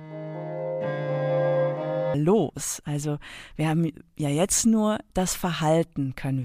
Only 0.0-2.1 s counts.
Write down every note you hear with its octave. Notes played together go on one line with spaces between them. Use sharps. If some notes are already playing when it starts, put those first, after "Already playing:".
Already playing: D#3
G#3 D#4
F3
G#3 D#4
D3 F3
C4 D#4
F3
C4 D#4
D#3 D#4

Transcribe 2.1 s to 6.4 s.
los? Also, wir haben ja jetzt nur das Verhalten können